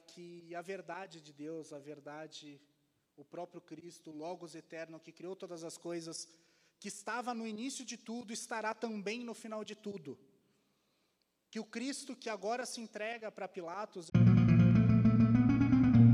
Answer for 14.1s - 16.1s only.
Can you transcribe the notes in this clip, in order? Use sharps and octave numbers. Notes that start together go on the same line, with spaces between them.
A#2 F3
F#3
F3
E3
F3
A3
A3
A3
A3
B3
C#4
C#4
C4
B3
A#2 A#3